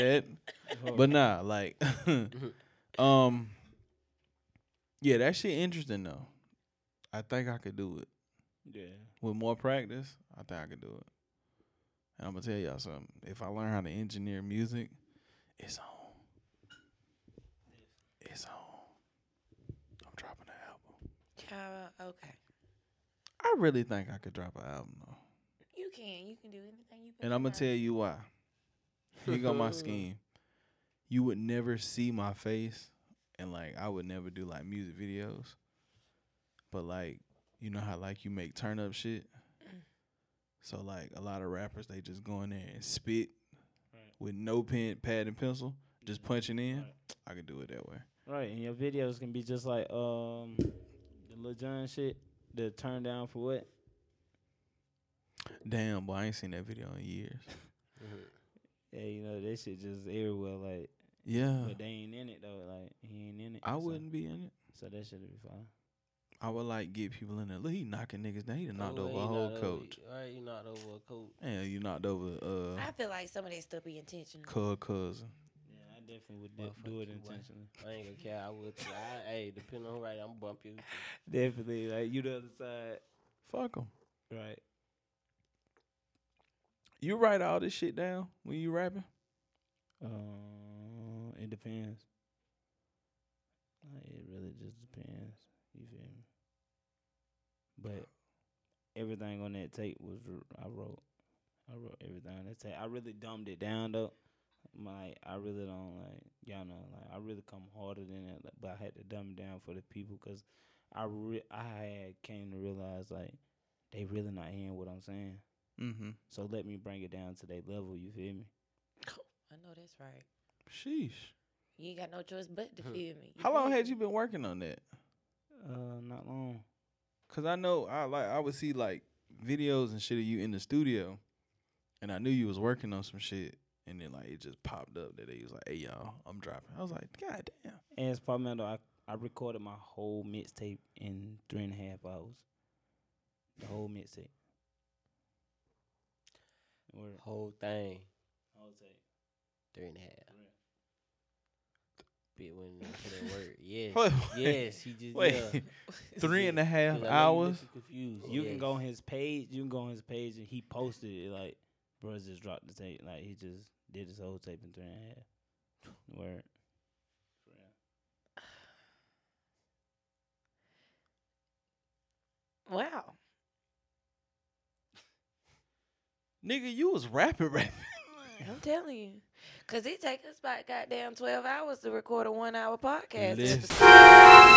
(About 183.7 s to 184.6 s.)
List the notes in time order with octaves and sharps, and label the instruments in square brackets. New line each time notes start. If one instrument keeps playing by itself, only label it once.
[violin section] F4 G6 D7 [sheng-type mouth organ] F#4 G#4 A#4
[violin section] C6 E6